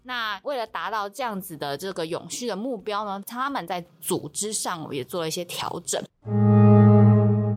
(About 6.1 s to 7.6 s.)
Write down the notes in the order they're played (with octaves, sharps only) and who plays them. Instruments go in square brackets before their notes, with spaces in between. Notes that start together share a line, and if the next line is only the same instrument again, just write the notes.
[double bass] A2 G#3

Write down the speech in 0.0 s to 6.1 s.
那为了达到这样子的这个永续的目标呢，他们在组织上也做了一些调整。